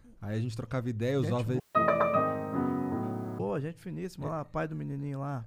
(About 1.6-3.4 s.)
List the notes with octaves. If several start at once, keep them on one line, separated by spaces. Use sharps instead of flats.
F2 C3 E3 A3 D#5 D#6
D5 D6
D5 D6
G#2 D#3 G#3 C4 D#4 D#5 D#6
F#2 C#3 F#3 B3
A2 F#3 B3 D#4